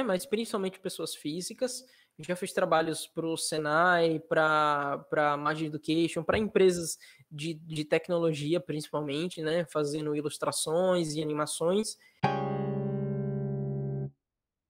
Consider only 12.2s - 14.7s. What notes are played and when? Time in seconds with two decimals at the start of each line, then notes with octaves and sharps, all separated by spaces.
12.24 C#2 G3 G#3 C#5 G5 G#5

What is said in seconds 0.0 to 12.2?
Mas principalmente pessoas físicas. Já fiz trabalhos para o Senai, para a Magic Education, para empresas de, de tecnologia, principalmente, né? Fazendo ilustrações e animações.